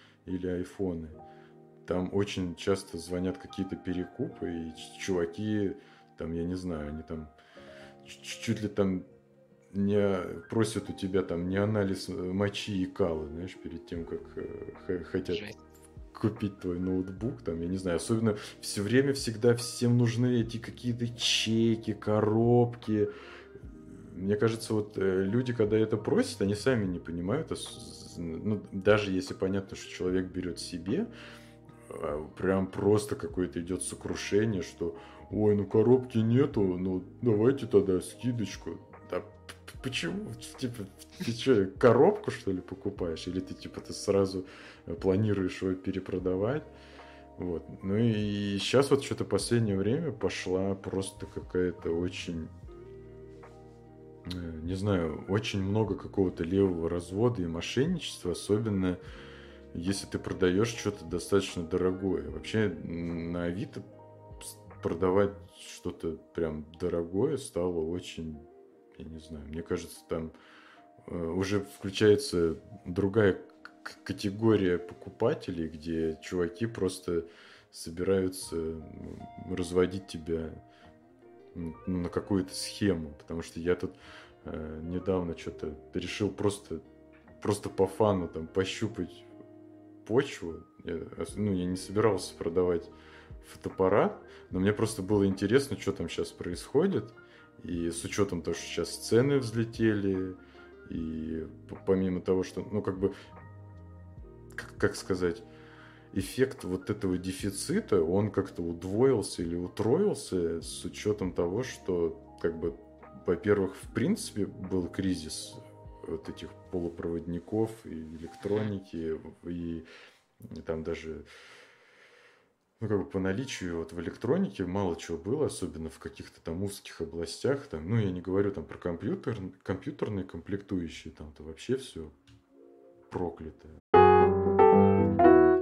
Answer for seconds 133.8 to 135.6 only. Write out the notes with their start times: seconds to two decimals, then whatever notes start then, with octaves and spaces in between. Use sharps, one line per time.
133.94 F#2 F#4 G#4
134.20 G3
134.46 G3
134.59 G4 A4
134.72 G2
134.98 E2
135.19 F4
135.23 E2 E4 F#4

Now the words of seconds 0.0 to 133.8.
или айфоны там очень часто звонят какие-то перекупы, и чуваки, там, я не знаю, они там чуть ли там не просят у тебя там не анализ э, мочи и калы, знаешь, перед тем, как э, хотят Жесть. купить твой ноутбук, там, я не знаю, особенно все время всегда всем нужны эти какие-то чеки, коробки. Мне кажется, вот э, люди, когда это просят, они сами не понимают, ну, даже если понятно, что человек берет себе, а, прям просто какое-то идет сокрушение, что ой, ну коробки нету, ну давайте тогда скидочку. Да почему? Типа, ты что, коробку что ли покупаешь? Или ты типа ты сразу планируешь его перепродавать? Вот. Ну и сейчас вот что-то последнее время пошла просто какая-то очень э, не знаю, очень много какого-то левого развода и мошенничества, особенно если ты продаешь что-то достаточно дорогое. Вообще на Авито продавать что-то прям дорогое стало очень, я не знаю, мне кажется, там э, уже включается другая категория покупателей, где чуваки просто собираются разводить тебя на какую-то схему, потому что я тут э, недавно что-то решил просто просто по фану там пощупать почву. Я, ну, я не собирался продавать фотоаппарат, но мне просто было интересно, что там сейчас происходит. И с учетом того, что сейчас цены взлетели, и помимо того, что, ну, как бы, как, как сказать, эффект вот этого дефицита, он как-то удвоился или утроился с учетом того, что, как бы, во-первых, в принципе, был кризис вот этих полупроводников и электроники, и, и там даже ну, как бы по наличию вот в электронике мало чего было, особенно в каких-то там узких областях. Там, ну, я не говорю там про компьютер, компьютерные комплектующие, там-то вообще все проклято.